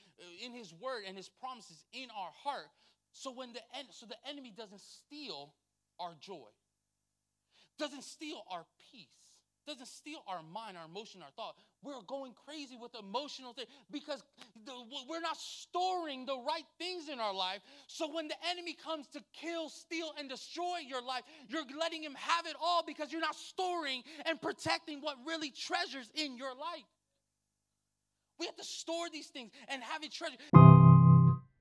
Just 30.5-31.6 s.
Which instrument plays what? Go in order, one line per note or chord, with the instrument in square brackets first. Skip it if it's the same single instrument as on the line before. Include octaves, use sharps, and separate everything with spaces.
[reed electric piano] G2 C3 E3 C6 D#6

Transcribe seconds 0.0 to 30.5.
in his word and his promises in our heart so when the so the enemy doesn't steal our joy doesn't steal our peace, doesn't steal our mind, our emotion, our thought. We're going crazy with emotional things because we're not storing the right things in our life. So when the enemy comes to kill, steal, and destroy your life, you're letting him have it all because you're not storing and protecting what really treasures in your life. We have to store these things and have it treasured.